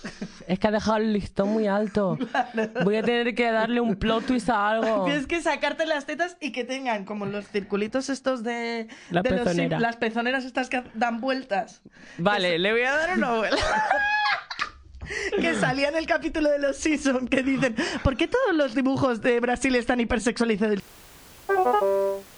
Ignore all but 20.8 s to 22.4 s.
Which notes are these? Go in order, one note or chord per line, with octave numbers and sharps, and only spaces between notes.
G4
F#4
B3
G#4
G3